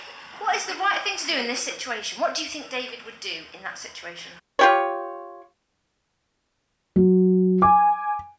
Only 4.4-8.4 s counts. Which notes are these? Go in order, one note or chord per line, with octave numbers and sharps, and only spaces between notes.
F4 G4 C#5
F#3
G#5 D6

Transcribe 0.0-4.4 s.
What is the right thing to do in this situation? What do you think David would do in that situation?